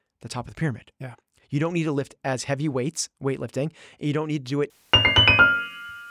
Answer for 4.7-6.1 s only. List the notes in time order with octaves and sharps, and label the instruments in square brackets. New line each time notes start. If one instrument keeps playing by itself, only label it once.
[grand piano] F7
C7
F#7
D#7
F6